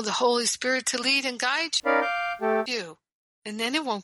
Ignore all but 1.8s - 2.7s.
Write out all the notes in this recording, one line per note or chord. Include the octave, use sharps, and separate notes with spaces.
C#4 D#4 A#4 D5 F5 B5
F5 D6 G6
A3 G4 A4